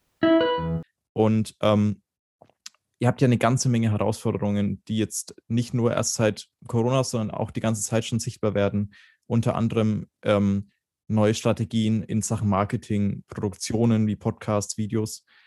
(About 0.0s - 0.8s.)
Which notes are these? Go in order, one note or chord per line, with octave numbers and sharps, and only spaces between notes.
E4
B4
E2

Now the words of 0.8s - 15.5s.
und ähm, ihr habt ja eine ganze Menge Herausforderungen, die jetzt nicht nur erst seit Corona, sondern auch die ganze Zeit schon sichtbar werden. Unter anderem ähm, neue Strategien in Sachen Marketing, Produktionen wie Podcasts, Videos.